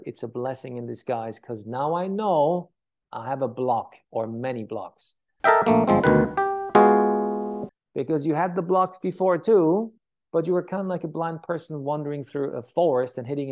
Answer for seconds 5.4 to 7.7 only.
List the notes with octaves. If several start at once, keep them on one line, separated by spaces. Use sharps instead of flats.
A4 A#4 D#5 E5 G5
A#1 A3 A#3
G1 F3 G#3 C4
D2 B2 D#3 B4
G4
G#3 B3 F4 F#4 G#4